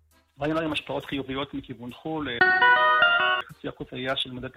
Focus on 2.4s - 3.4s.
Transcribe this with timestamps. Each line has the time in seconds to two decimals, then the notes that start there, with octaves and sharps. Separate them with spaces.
2.41 F#4
2.62 B4
2.76 D#5
3.02 F5
3.20 F#4